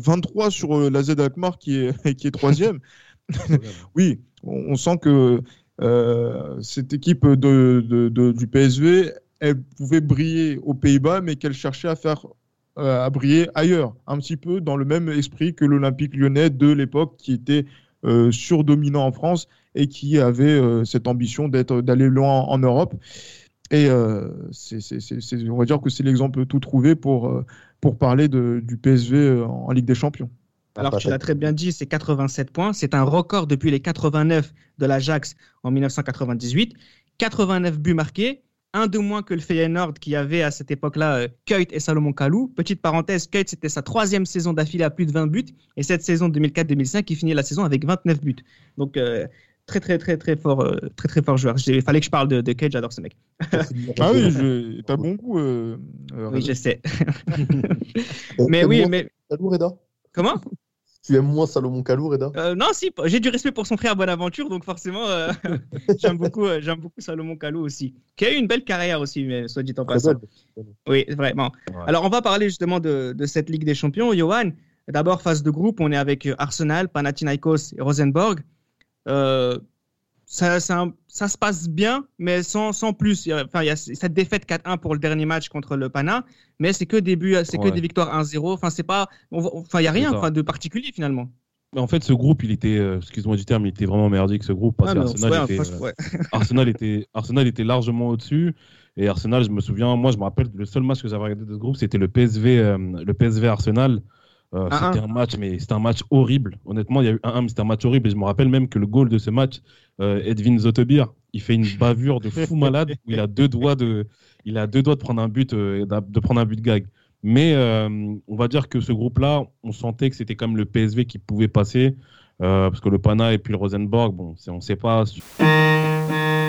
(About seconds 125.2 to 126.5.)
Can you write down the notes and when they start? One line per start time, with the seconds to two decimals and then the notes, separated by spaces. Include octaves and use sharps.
125.40 D#3
126.09 D#3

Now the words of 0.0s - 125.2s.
23 sur la Z Alkmaar qui est, qui est troisième. oui, on, sent que euh, cette équipe du PSV, elle pouvait briller aux Pays-Bas, mais qu'elle cherchait à faire euh, à briller ailleurs, un petit peu dans le même esprit que l'Olympique lyonnais de l'époque qui était euh, surdominant en France et qui avait cette ambition d'aller loin en, Europe. Et on va dire que c'est l'exemple tout trouvé pour, pour parler du PSV en Ligue des Champions. Alors, tu l'as très bien dit, c'est 87 points. C'est un record depuis les 89 de l'Ajax en 1998. 89 buts marqués, un de moins que le Feyenoord qui avait à cette époque-là euh, Kuyt et Salomon Kalou. Petite parenthèse, Kuyt, c'était sa troisième saison d'affilée à plus de 20 buts. Et cette saison 2004-2005, il finit la saison avec 29 buts. Donc, euh, très, très, très, très fort, euh, très, très fort joueur. Il fallait que je parle de, de j'adore ce mec. ah oui, t'as bon goût. oui, je sais. mais oui, mais. Comment? Tu aimes moins Salomon Kalou, Reda? Euh, Non, si, j'ai du respect pour son frère Bonaventure, donc forcément, euh, j'aime beaucoup, euh, j'aime beaucoup Salomon Kalou aussi, qui a eu une belle carrière aussi, mais soit dit en passant. Oui, vraiment. Alors, on va parler justement de, de, cette Ligue des Champions. Johan, d'abord, phase de groupe, on est avec Arsenal, Panathinaikos et Rosenborg. Ça, ça, ça, se passe bien, mais sans, sans plus. Enfin, il y a cette défaite 4-1 pour le dernier match contre le Pana, mais c'est que des c'est que des victoires 1-0. Enfin, c'est pas, enfin, il y a rien enfin, de particulier finalement. Mais en fait, ce groupe, il était, euh, excuse-moi du terme, il était vraiment merdique ce groupe parce ah, Arsenal, était, euh, Arsenal, était, Arsenal était largement au-dessus. Et Arsenal, je me souviens, moi, je me rappelle, le seul match que j'avais regardé de ce groupe, c'était le PSV, euh, le PSV Arsenal. Euh, c'était un match, mais c'était un match horrible. Honnêtement, il y a eu un, mais c'était un match horrible. Et je me rappelle même que le goal de ce match, euh, Edwin Zotobir, il fait une bavure de fou malade où il a deux doigts de, il a deux doigts de prendre un but, euh, de prendre un but gag. Mais on va dire que ce groupe-là, on sentait que c'était comme le PSV qui pouvait passer. parce que le Pana et puis le Rosenborg, bon, on ne sait pas